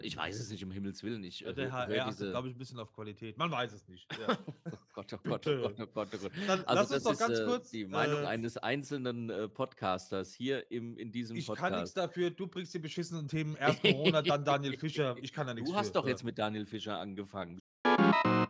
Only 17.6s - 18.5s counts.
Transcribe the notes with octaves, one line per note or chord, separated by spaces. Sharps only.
B3 F4 G#4 A4 D5 G#5
F3 G3 G#3 C#4 F4
D#5 E5 A#5 B5
A#2 F#3 D#4 C5 E6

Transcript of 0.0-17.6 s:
ich weiß es nicht, um Himmels Willen nicht. Ja, der HR achtet, glaube ich, ein bisschen auf Qualität. Man weiß es nicht. Ja. oh Gott, oh Gott, oh Gott, oh Gott, oh Gott. Dann, also das ist äh, kurz, die Meinung äh, eines einzelnen äh, Podcasters hier im, in diesem ich Podcast. Ich kann nichts dafür, du bringst die beschissenen Themen, erst Corona, dann Daniel Fischer. Ich kann da nichts Du hast für, doch jetzt mit Daniel Fischer angefangen.